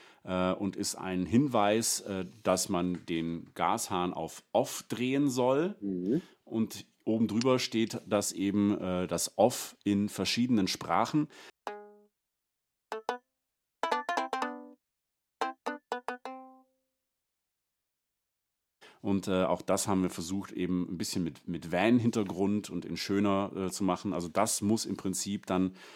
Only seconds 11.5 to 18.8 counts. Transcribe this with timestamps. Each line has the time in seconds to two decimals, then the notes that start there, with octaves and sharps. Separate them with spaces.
11.67 G#3
12.92 A3
13.09 B3
13.83 E4
13.91 B3 D4
14.09 F4
14.17 C4 E4
14.33 C4
14.42 B3 D4
15.41 C4 E4
15.66 B3 D4
15.92 B3
16.08 B3
16.25 C4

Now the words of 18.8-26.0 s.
Und äh, auch das haben wir versucht, eben ein bisschen mit, mit Van-Hintergrund und in schöner äh, zu machen. Also das muss im Prinzip dann